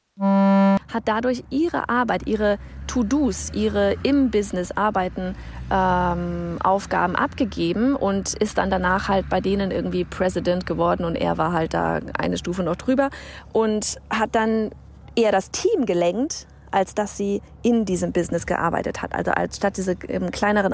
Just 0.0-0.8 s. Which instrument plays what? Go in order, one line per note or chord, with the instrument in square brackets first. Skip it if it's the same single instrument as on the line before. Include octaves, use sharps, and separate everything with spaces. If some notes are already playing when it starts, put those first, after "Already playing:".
[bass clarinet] G3